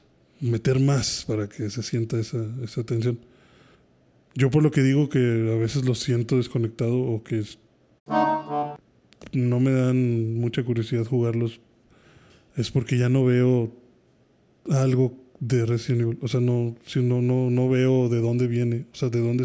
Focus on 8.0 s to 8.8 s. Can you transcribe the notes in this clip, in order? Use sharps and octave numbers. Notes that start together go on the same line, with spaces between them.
D3 A3 D#4
D3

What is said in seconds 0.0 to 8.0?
meter más para que se sienta esa, esa tensión. Yo por lo que digo que a veces los siento desconectado o que